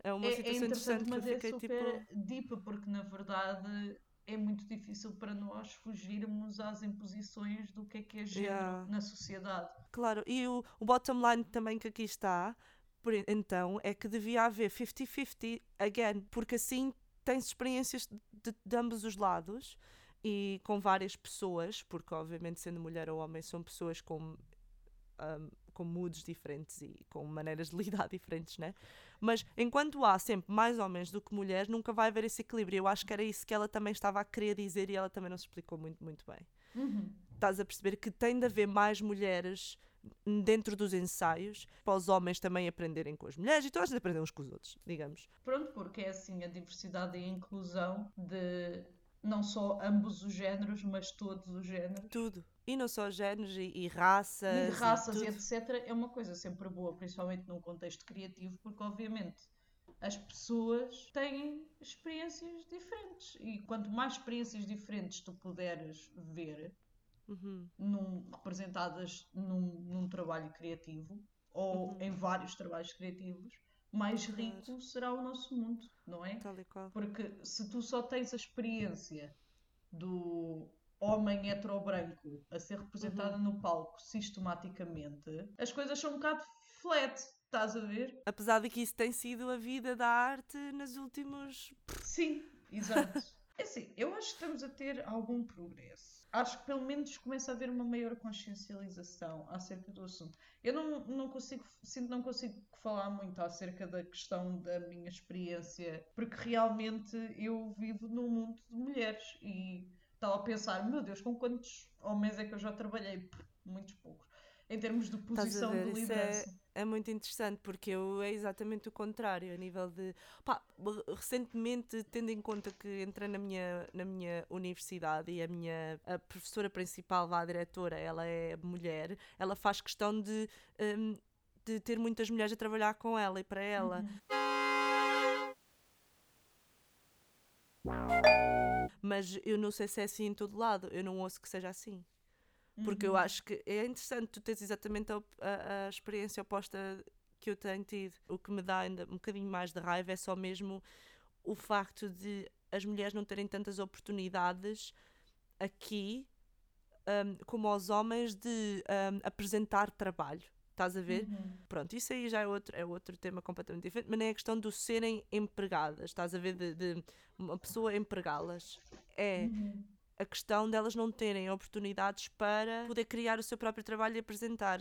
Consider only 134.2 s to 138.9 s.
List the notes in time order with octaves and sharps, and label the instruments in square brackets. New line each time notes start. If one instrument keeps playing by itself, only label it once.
[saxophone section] C#4 G#4 C5
[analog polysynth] B1
[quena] F5
[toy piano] D#5 A5 [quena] F#5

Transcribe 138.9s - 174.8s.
mas eu não sei se é assim em todo lado, eu não ouço que seja assim. Porque uhum. eu acho que é interessante tu teres exatamente a, a, a experiência oposta que eu tenho tido. O que me dá ainda um bocadinho mais de raiva é só mesmo o facto de as mulheres não terem tantas oportunidades aqui um, como aos homens de um, apresentar trabalho. Estás a ver? Uhum. Pronto, isso aí já é outro, é outro tema completamente diferente, mas nem é questão de serem empregadas, estás a ver? De, de uma pessoa empregá-las. É Uhum. A questão delas não terem oportunidades para poder criar o seu próprio trabalho e apresentar.